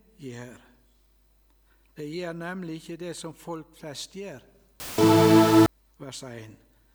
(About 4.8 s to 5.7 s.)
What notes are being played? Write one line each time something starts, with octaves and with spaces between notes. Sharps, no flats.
A2 E3 E4 A4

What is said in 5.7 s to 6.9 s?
vers 1.